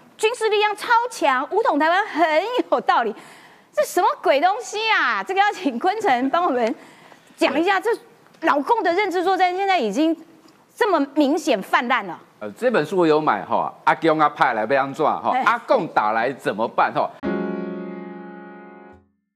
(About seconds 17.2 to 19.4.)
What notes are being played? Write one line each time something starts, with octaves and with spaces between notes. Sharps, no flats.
F3 F#3 G#3 C#4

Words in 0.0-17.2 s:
军事力量超强，武统台湾很有道理。这什么鬼东西啊？这个要请坤城帮我们讲一下。这老公的认知作战现在已经。”这么明显泛滥了。呃，这本书我有买哈，阿公阿派来被安抓哈，阿贡打来怎么办哈？